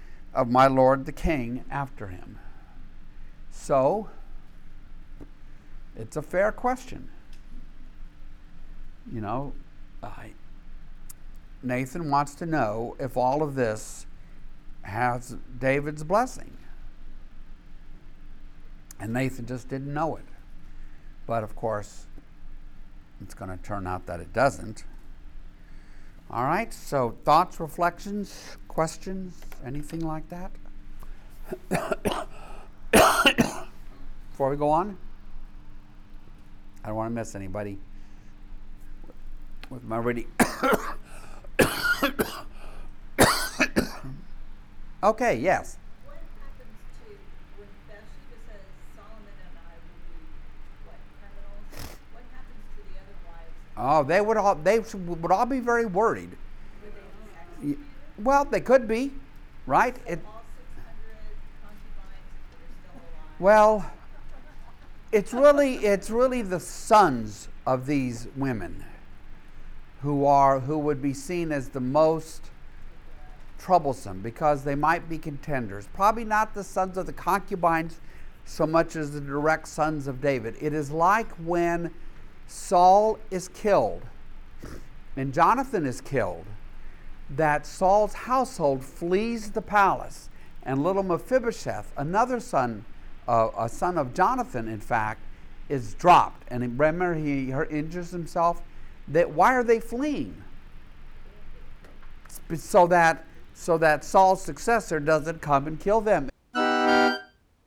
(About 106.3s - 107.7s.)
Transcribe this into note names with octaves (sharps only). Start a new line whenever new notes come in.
B3 D#4 G4 E6 F#6
F6 G6